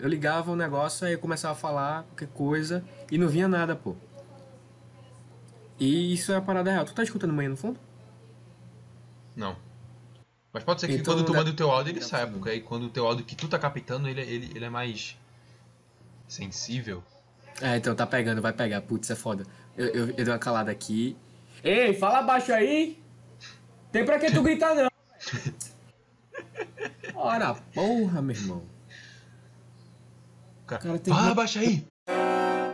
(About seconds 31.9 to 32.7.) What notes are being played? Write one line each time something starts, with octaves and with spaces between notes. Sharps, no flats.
B2 F#3 C4 D#4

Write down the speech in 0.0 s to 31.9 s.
Eu ligava o negócio, aí eu começava a falar qualquer coisa e não vinha nada, pô. E isso é a parada real. Tu tá escutando manhã no fundo? Não. Mas pode ser que Então quando tu manda o teu áudio ele saia, porque aí quando o teu áudio que tu tá captando, ele, ele, ele é mais sensível. É, então tá pegando, vai pegar. Putz, é foda. Eu, eu, eu dei uma calada aqui. Ei, fala baixo aí! Tem pra que tu gritar não! Ora, porra, meu irmão. O cara, Cara, tem Fala, uma- abaixa aí!